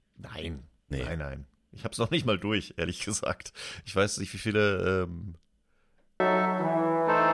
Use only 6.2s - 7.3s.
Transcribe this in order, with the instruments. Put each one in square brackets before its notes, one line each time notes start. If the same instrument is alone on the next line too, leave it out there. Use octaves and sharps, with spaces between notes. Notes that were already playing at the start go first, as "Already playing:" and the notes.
Already playing: [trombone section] F#3 [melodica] D#4 A4 E5
[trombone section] E3
[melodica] A3 D#4 A4 C5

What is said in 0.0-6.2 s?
Nein, Nee. nein, nein. Ich habe es noch nicht mal durch, ehrlich gesagt. Ich weiß nicht, wie viele. Ähm,